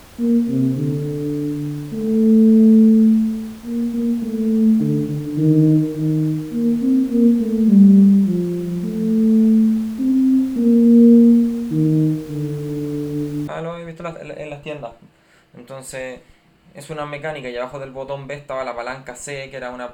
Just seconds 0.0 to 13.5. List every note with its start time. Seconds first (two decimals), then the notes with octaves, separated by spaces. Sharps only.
0.19 A#3
0.48 C3
0.76 D3
1.93 A3
3.65 A#3
3.94 A#3
4.22 A3
4.80 D3
5.08 D3
5.37 D#3
5.95 D#3
6.52 A#3
6.82 C4
7.10 A#3
7.39 A3
7.68 G3
8.25 F3
8.83 A3
9.99 C4
10.56 A#3
11.71 D#3
12.29 D3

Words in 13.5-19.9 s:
Ah, lo he visto en las, en las tiendas. Entonces, es una mecánica y abajo del botón B estaba la palanca C, que era una